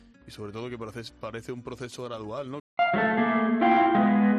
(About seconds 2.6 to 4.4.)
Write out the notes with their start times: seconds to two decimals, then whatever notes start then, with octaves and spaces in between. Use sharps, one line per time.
2.79 F5
2.94 F#3 A3 A4
3.17 A3 A#3 G#4
3.61 E4 F4 F5 G5
3.95 G#3 A#3 B3